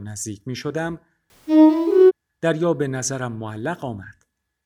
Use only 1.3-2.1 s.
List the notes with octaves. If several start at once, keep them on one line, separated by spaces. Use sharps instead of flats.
D#4
E4
G#4
F#4